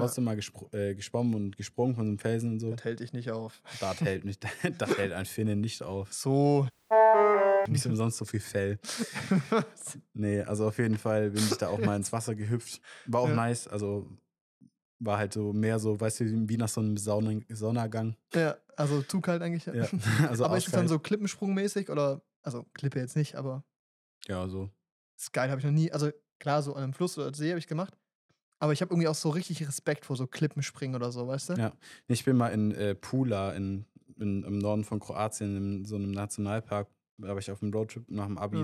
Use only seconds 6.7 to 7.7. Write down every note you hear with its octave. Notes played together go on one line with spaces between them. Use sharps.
A3
G#3
G3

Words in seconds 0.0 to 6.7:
trotzdem mal äh, geschwommen und gesprungen von so einem Felsen und so. Das hält dich nicht auf. Das hält, nicht, das hält ein Finnen nicht auf. So.